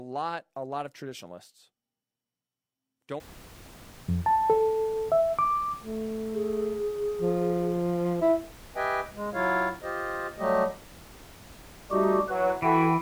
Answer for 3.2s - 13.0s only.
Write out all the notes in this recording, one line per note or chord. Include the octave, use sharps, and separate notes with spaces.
F2
A5
A4
E5
D6
A3
G#4
F3
E4 E5
G4 B4 D#5 E5 G5 G#5
G#3
F#3 E4 F4 C#5 F5
F4 G4 C5 D#5
F#3 G3 A3 G4 D#5
G3 A3 D#4 F#4 G4
E3 F#3 B4
E3 E4 F#4 A4 G5